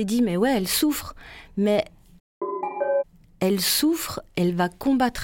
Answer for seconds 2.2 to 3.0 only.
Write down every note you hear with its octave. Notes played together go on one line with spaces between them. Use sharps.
F#4
G#5
C#5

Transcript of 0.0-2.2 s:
dit, mais ouais, elle souffre, mais